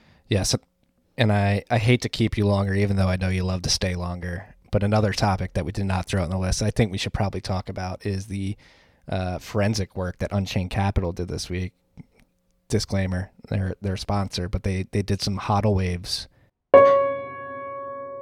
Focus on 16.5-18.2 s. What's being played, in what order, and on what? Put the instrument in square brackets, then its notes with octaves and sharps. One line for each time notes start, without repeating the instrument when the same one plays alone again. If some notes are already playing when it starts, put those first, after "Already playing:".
[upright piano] C#5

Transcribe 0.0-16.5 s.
Yes, and I, I hate to keep you longer, even though I know you love to stay longer. But another topic that we did not throw on the list, I think we should probably talk about, is the uh, forensic work that Unchained Capital did this week. Disclaimer: they're their sponsor, but they they did some hodl waves